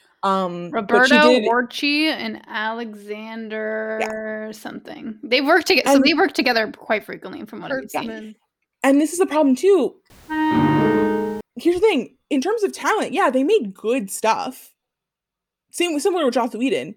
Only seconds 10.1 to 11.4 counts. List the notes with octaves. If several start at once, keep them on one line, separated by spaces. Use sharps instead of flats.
D#4
D2 G2 A#2
G#3 A4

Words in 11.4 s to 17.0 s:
here's the thing in terms of talent yeah they made good stuff same similar with Joss Whedon.